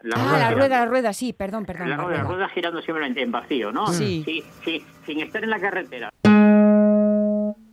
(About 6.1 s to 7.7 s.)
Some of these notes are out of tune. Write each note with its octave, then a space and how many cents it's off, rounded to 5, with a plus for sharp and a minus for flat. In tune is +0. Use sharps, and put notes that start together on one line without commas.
G#3 +15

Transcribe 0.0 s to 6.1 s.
La ah, rueda la girando. rueda, la rueda, sí, perdón, perdón. La la rueda, la rueda. girando simplemente en vacío, ¿no? Sí. Sí, sí, sin estar en la carretera.